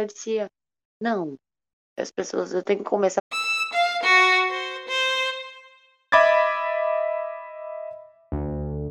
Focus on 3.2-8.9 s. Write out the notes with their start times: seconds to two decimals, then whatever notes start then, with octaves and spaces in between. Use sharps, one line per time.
3.32 E6
3.73 F5
4.03 F#4
4.50 C5
4.88 C5
6.12 D#5 E5 B5 D6 G#6 A6
8.32 D2